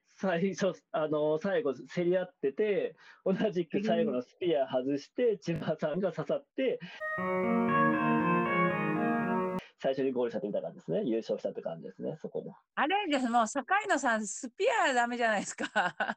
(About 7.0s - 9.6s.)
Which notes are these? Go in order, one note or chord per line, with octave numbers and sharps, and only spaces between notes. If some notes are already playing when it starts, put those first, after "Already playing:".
Already playing: D#5
F#3
A#3
D#3 C#5
A#3 C5
F3 C5
G#3 C#5
D#3 D#5
A#3
F#3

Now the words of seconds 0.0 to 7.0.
最初、あの、最後、競り合ってて、同じく最後のスピア外して、千葉さんが刺さって、